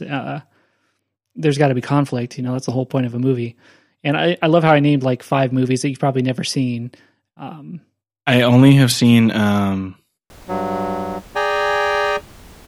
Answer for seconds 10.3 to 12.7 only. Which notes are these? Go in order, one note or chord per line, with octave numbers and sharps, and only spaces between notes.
G2 F#3
G#4 D5 G5 G#5 A#5